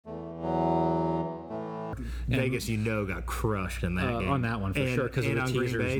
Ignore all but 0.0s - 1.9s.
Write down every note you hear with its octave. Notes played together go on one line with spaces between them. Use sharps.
E2 E3 A3
F#3
A2 E3 A3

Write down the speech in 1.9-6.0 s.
And, Vegas, you know, got crushed in that uh, game on that one for and, sure because of the on Green Bay.